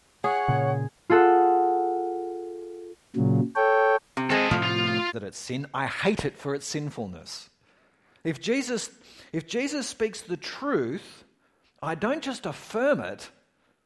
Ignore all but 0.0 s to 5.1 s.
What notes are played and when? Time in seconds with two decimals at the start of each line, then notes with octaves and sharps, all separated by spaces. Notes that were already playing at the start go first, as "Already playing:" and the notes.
0.24 G#4 C#5 F#5
0.48 A#2 C#3
1.10 F4 G#4 A4 F#5
3.16 A#2 C#3 F#3
3.56 A4 C#5 G5
4.17 C3
4.30 G#3 C4 A4 D#5
4.51 A2 C3 F3 A3
4.63 F4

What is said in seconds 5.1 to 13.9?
that it's sin, I hate it for its sinfulness. If Jesus, if Jesus speaks the truth, I don't just affirm it,